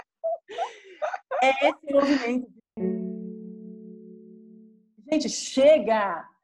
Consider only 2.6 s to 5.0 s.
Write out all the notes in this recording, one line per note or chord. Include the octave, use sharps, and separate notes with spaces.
F#3 A3